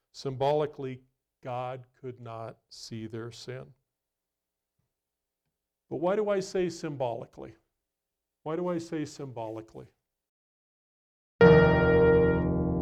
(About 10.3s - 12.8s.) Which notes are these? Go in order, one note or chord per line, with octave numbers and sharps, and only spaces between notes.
F1 D#2 A#4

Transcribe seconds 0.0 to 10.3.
Symbolically, God could not see their sin. But why do I say symbolically? Why do I say symbolically?